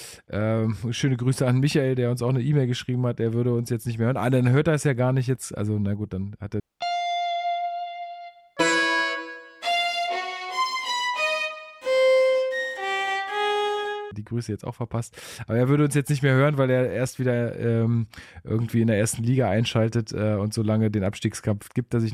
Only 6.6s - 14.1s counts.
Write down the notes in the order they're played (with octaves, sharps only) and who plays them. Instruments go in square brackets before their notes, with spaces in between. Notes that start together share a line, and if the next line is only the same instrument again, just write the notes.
[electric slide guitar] F5
[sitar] E4 B4 [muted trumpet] C#5
[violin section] F5
F#4
C6
B5
D#5
[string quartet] C5
A#6
G4
G#4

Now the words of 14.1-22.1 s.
die Grüße jetzt auch verpasst. Aber er würde uns jetzt nicht mehr hören, weil er erst wieder ähm, irgendwie in der ersten Liga einschaltet äh, und so lange den Abstiegskampf gibt er sich